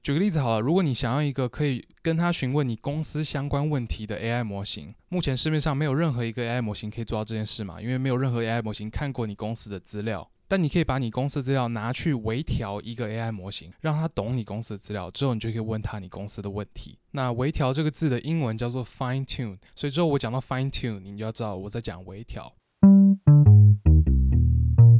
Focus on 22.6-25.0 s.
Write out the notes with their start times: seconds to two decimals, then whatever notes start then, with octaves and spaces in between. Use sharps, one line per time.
22.83 G3
23.27 D3
23.46 G#2
23.86 D#2
24.07 C2
24.32 D#1
24.78 A#2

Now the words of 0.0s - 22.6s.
举个例子好了，如果你想要一个可以跟它询问你公司相关问题的 AI 模型，目前市面上没有任何一个 AI 模型可以做到这件事嘛，因为没有任何 AI 模型看过你公司的资料。但你可以把你公司的资料拿去微调一个 AI 模型，让它懂你公司的资料，之后你就可以问他你公司的问题。那微调这个字的英文叫做 fine tune，所以之后我讲到 fine tune，你就要知道我在讲微调。